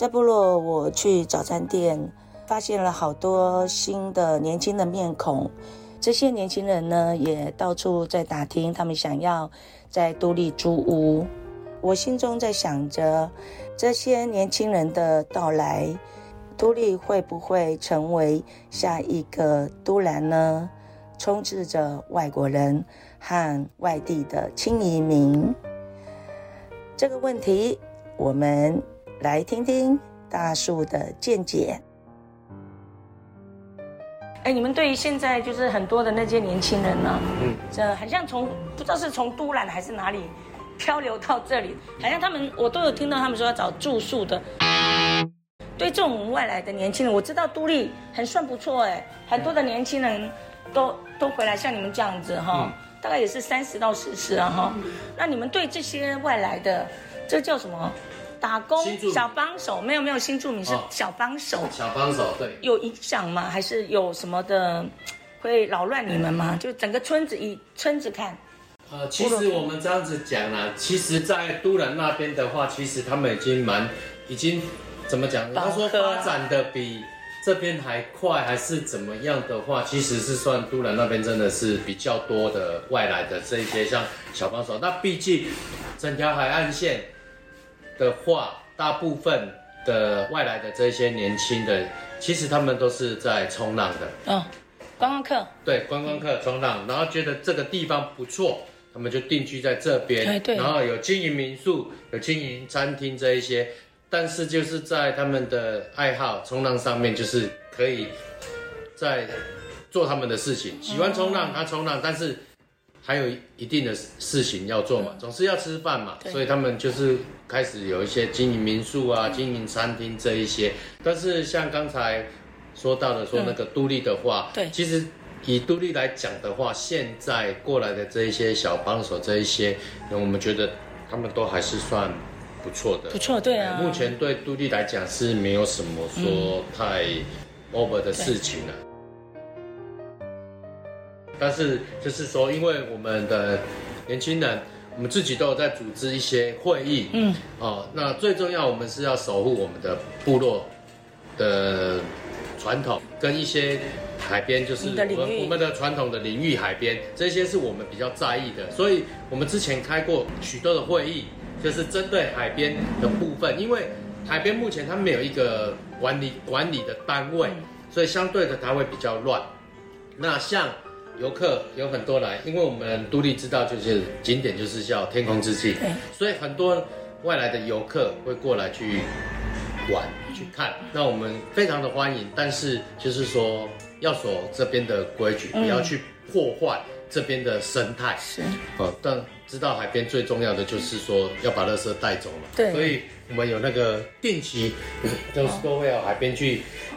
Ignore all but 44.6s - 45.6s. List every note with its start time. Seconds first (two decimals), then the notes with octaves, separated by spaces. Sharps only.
44.61 E3 G#4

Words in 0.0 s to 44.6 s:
在部落，我去早餐店，发现了好多新的年轻的面孔。这些年轻人呢，也到处在打听，他们想要在都立租屋。我心中在想着，这些年轻人的到来，都立会不会成为下一个都兰呢？充斥着外国人和外地的轻移民。这个问题，我们来听听大树的见解。哎，你们对于现在就是很多的那些年轻人呢？嗯，这很像从不知道是从都兰还是哪里。漂流到这里，好像他们我都有听到他们说要找住宿的。